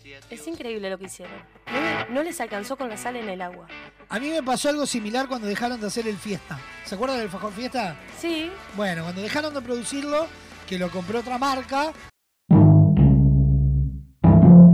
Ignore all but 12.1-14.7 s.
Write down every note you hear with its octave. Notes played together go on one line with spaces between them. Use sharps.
G#2 D#3 G3
C2 C#3
C#2 G2 E3 G3
F#1 C#3 F3 F#3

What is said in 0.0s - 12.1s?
Es increíble lo que hicieron. No, no les alcanzó con la sal en el agua. A mí me pasó algo similar cuando dejaron de hacer el fiesta. ¿Se acuerdan del fajón fiesta? Sí. Bueno, cuando dejaron de producirlo, que lo compró otra marca